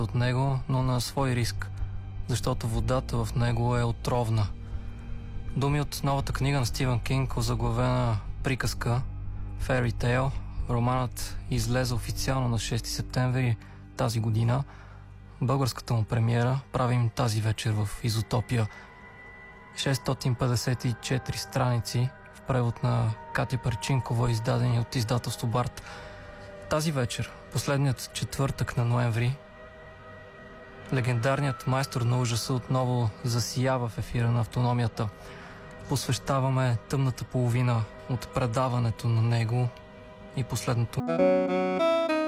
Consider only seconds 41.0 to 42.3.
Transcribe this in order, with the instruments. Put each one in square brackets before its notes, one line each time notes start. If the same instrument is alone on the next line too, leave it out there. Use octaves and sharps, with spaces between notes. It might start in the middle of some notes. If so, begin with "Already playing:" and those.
Already playing: [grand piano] B3
[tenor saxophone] E3
[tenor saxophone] F#3 [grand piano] C#4
[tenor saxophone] F#3
E4
D#4